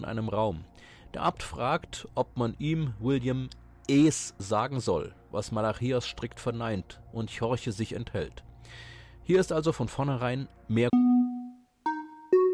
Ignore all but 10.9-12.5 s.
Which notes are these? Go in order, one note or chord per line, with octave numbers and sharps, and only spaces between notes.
B3
D#4
F#4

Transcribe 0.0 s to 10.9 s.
einem Raum. Der Abt fragt, ob man ihm, William, es sagen soll, was Malachias strikt verneint und Chorche sich enthält. Hier ist also von vornherein mehr